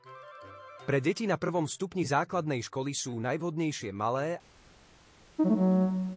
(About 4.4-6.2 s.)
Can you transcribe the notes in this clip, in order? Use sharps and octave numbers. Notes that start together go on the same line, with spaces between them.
D#4
F#3
A3
F#3